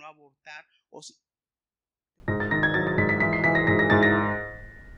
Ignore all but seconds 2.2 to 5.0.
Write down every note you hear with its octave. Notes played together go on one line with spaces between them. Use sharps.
G#2 A#6
A6
D#3 A#6
G#6
F#3 A6
A6
G#2 B6
B6
E3 B6
C7
E3 B6
A#6
G#2 A#6
A#6
G#2 A6
A#6